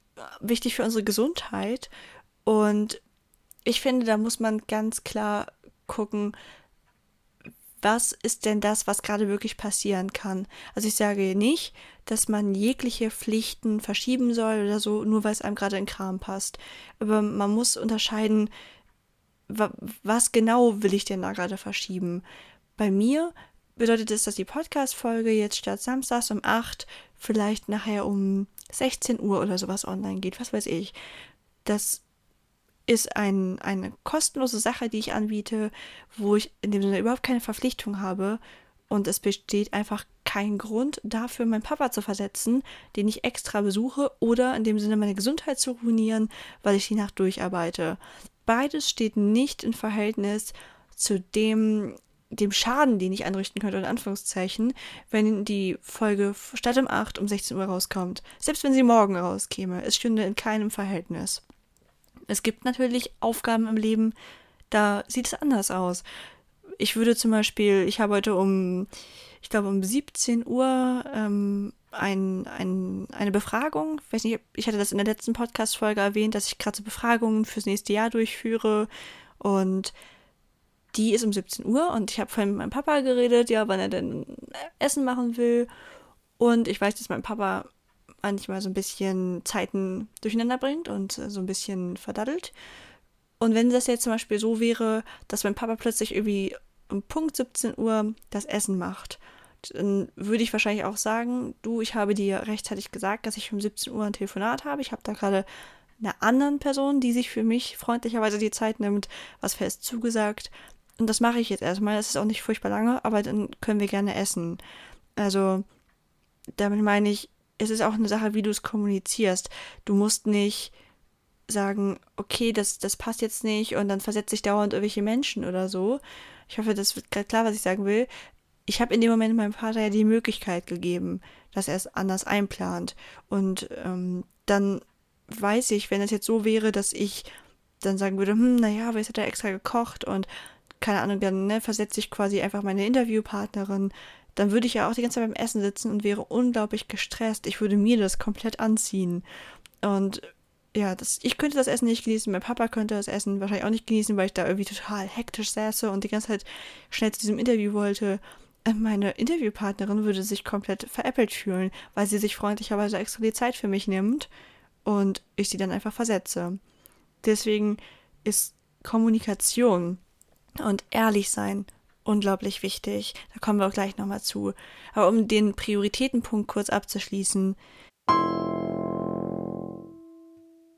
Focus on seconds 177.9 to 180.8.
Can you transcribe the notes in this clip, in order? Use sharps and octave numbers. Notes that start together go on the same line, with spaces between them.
F1 E4 C6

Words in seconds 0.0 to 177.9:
wichtig für unsere Gesundheit. Und ich finde, da muss man ganz klar gucken, was ist denn das, was gerade wirklich passieren kann. Also ich sage nicht, dass man jegliche Pflichten verschieben soll oder so, nur weil es einem gerade in Kram passt. Aber man muss unterscheiden, was genau will ich denn da gerade verschieben. Bei mir bedeutet es, dass die Podcast-Folge jetzt statt samstags um 8 vielleicht nachher um 16 Uhr oder sowas online geht, was weiß ich. Das ist ein, eine kostenlose Sache, die ich anbiete, wo ich in dem Sinne überhaupt keine Verpflichtung habe. Und es besteht einfach kein Grund dafür, meinen Papa zu versetzen, den ich extra besuche oder in dem Sinne meine Gesundheit zu ruinieren, weil ich die Nacht durcharbeite. Beides steht nicht in Verhältnis zu dem, dem Schaden, den ich anrichten könnte, in Anführungszeichen, wenn die Folge statt um 8 um 16 Uhr rauskommt. Selbst wenn sie morgen rauskäme, es stünde in keinem Verhältnis. Es gibt natürlich Aufgaben im Leben, da sieht es anders aus. Ich würde zum Beispiel, ich habe heute um, ich glaube um 17 Uhr ähm, ein, ein, eine Befragung. Ich weiß nicht, ich hatte das in der letzten Podcast-Folge erwähnt, dass ich gerade so Befragungen fürs nächste Jahr durchführe. Und die ist um 17 Uhr und ich habe vorhin mit meinem Papa geredet, ja, wann er denn Essen machen will. Und ich weiß, dass mein Papa manchmal so ein bisschen Zeiten durcheinander bringt und so ein bisschen verdaddelt. Und wenn das jetzt zum Beispiel so wäre, dass mein Papa plötzlich irgendwie um Punkt 17 Uhr das Essen macht, dann würde ich wahrscheinlich auch sagen, du, ich habe dir rechtzeitig gesagt, dass ich um 17 Uhr ein Telefonat habe. Ich habe da gerade einer anderen Person, die sich für mich freundlicherweise die Zeit nimmt, was fest zugesagt. Und das mache ich jetzt erstmal. Das ist auch nicht furchtbar lange, aber dann können wir gerne essen. Also, damit meine ich, es ist auch eine Sache, wie du es kommunizierst. Du musst nicht sagen, okay, das, das passt jetzt nicht und dann versetze ich dauernd irgendwelche Menschen oder so. Ich hoffe, das wird gerade klar, was ich sagen will. Ich habe in dem Moment meinem Vater ja die Möglichkeit gegeben, dass er es anders einplant. Und ähm, dann weiß ich, wenn es jetzt so wäre, dass ich dann sagen würde, hm, naja, aber jetzt hat er extra gekocht und keine Ahnung, dann ne, versetze ich quasi einfach meine Interviewpartnerin dann würde ich ja auch die ganze Zeit beim Essen sitzen und wäre unglaublich gestresst. Ich würde mir das komplett anziehen. Und ja, das, ich könnte das Essen nicht genießen, mein Papa könnte das Essen wahrscheinlich auch nicht genießen, weil ich da irgendwie total hektisch säße und die ganze Zeit schnell zu diesem Interview wollte. Äh, meine Interviewpartnerin würde sich komplett veräppelt fühlen, weil sie sich freundlicherweise extra die Zeit für mich nimmt und ich sie dann einfach versetze. Deswegen ist Kommunikation und ehrlich sein unglaublich wichtig. Da kommen wir auch gleich nochmal zu. Aber um den Prioritätenpunkt kurz abzuschließen,